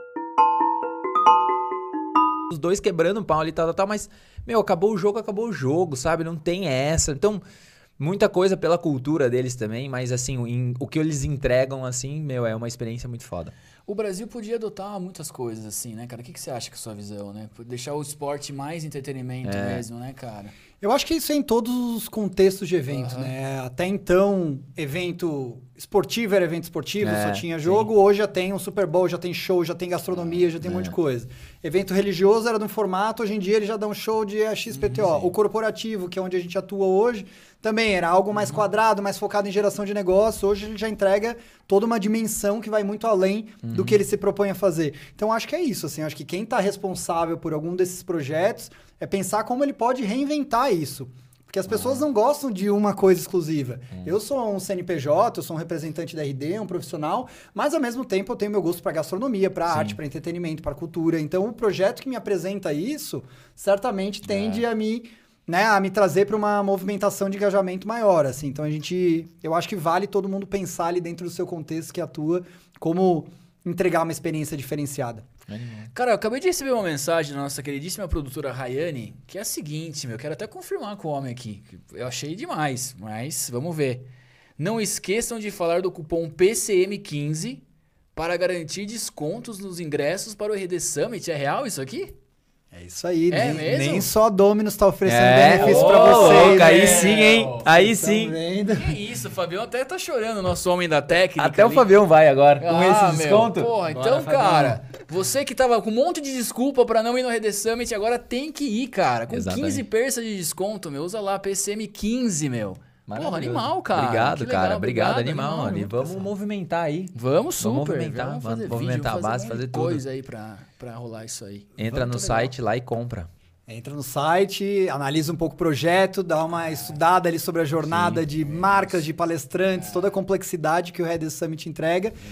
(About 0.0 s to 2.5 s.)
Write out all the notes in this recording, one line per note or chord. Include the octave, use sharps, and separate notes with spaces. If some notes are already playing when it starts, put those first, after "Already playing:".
Already playing: B4
E4
B4 A5 C6
E4
B4
F#4
D#6
B4 A5 C6
F#4
F#4
D#4
D#4 B5 D#6